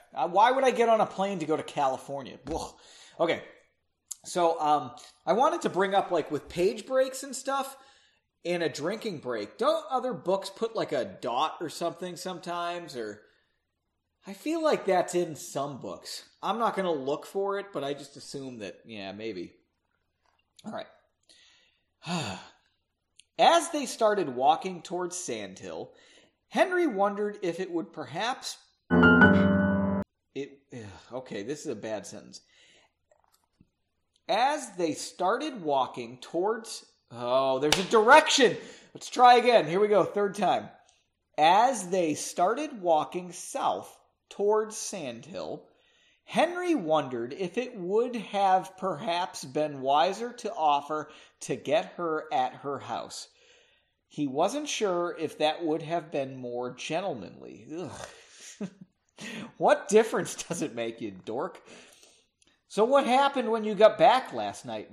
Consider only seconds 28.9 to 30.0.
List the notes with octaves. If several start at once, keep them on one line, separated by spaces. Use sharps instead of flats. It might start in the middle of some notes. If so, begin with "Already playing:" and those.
Already playing: F2 B3 F#6
F6
G2 F#6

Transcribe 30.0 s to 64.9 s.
it okay, this is a bad sentence. As they started walking towards oh, there's a direction. Let's try again. Here we go, third time. As they started walking south towards Sandhill, Henry wondered if it would have perhaps been wiser to offer to get her at her house. He wasn't sure if that would have been more gentlemanly. what difference does it make, you dork? So, what happened when you got back last night?